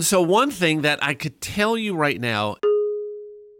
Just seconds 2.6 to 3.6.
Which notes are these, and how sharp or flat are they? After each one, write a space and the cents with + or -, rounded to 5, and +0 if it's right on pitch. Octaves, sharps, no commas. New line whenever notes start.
G#4 +5